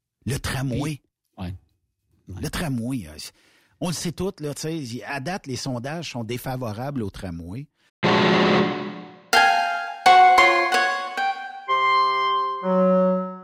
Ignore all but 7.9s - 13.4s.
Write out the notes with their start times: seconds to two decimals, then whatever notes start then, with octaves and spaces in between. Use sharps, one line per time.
8.04 F3 G#3 D4 F#4
9.33 F5 G5 G#5
10.06 F#4 C5 F#5 C#6
10.38 F4 C#5 C6
10.72 C#5 F#5
11.17 G5
11.69 C3 G4 C6
12.63 F#3